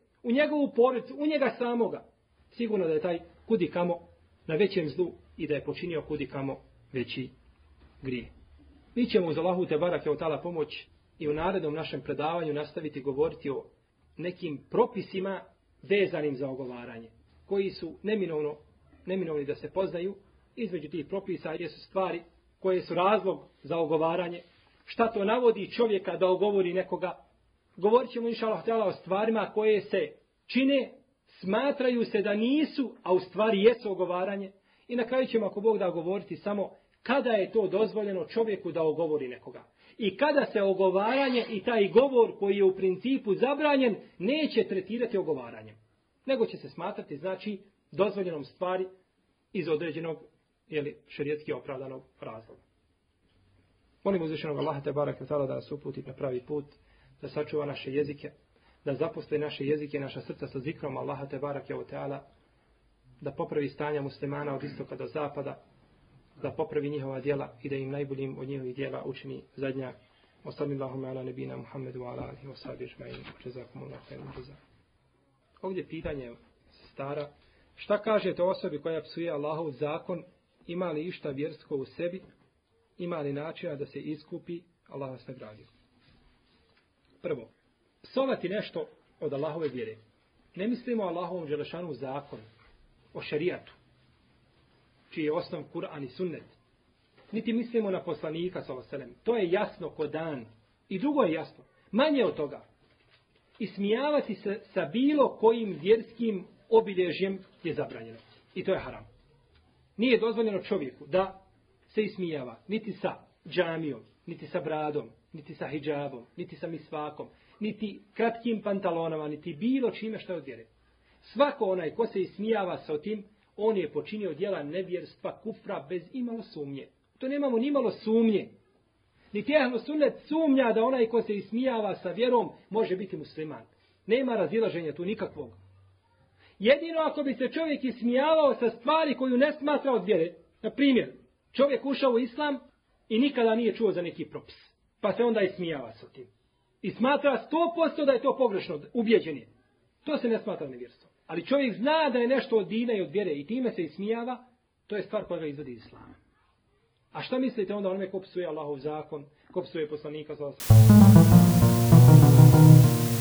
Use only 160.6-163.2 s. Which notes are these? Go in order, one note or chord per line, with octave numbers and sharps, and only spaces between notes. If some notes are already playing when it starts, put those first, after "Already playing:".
A2
G#3
A2 G3
E3
A#2 F3
A#2
B2 E3
D#3
B2 D3
D#3
B2 D#3
A#2